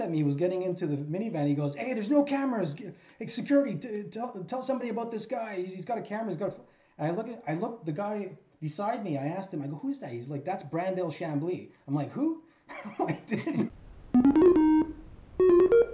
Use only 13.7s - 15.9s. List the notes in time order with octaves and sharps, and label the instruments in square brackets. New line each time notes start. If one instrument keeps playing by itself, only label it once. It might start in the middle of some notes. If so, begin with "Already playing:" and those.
[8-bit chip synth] B3
C#4
D#4
F#4
F4
D#4
F#4
F4
F#4
A#4